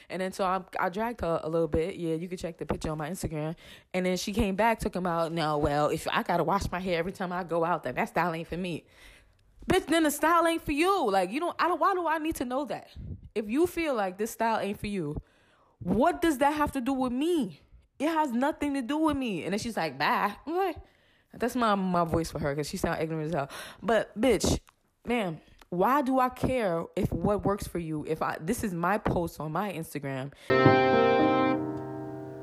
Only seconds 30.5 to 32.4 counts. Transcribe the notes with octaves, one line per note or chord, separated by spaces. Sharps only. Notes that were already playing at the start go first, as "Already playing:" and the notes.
Already playing: C3 A#3 C4
C3
A#3
D#4